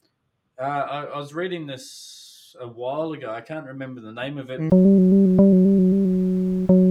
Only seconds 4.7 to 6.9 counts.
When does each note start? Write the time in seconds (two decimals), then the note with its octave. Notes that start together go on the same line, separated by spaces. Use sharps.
4.72 F#3
4.85 G3
4.98 F#3
5.12 G3
5.26 F#3
5.39 G3
5.52 F#3
5.65 G3
5.78 F#3
5.92 G3
6.05 F#3
6.69 F#3